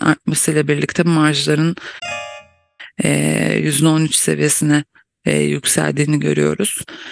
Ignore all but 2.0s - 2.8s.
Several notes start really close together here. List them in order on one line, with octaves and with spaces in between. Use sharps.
F5 D#5 G#5 D5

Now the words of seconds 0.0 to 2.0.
artmasıyla birlikte marjların